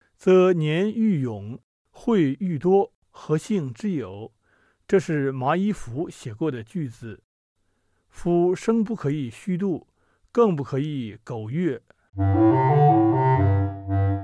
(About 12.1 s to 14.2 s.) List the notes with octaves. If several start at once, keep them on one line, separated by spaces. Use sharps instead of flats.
G2
A2
C3
D3
A2
C3
G2
G2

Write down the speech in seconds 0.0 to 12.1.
则年愈永，会愈多，何幸之有？这是麻衣甫写过的句子。夫生不可以虚度，更不可以苟月。